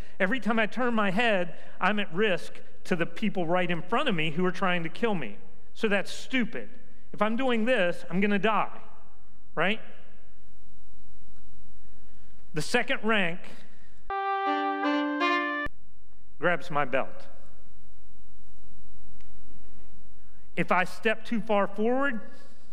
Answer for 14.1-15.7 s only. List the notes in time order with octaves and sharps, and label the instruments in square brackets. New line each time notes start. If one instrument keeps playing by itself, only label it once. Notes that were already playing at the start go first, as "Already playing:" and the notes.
Already playing: [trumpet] G4
[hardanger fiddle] D4
[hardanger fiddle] D4 [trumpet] C5
[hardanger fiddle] F4 [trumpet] D5